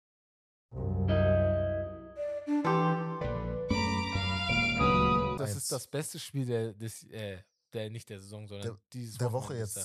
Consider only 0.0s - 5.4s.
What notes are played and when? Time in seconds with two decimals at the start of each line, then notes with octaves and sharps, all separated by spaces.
0.72 C2 F#2
1.09 E4 D#5
2.17 D5
2.47 D4
2.65 E3 G4 A4 C6
3.21 A#1 D3 B4 D5
3.70 F#2 A3 C#4 A#5 B5 D6
4.15 F#2 F5
4.48 D#1 A#2 G#3 D7
4.79 D2 C#3 F#3 B4 D#6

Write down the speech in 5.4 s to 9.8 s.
das ist das beste Spiel der, des, äh, der nicht der Saison, sondern dieses Der Woche jetzt, da.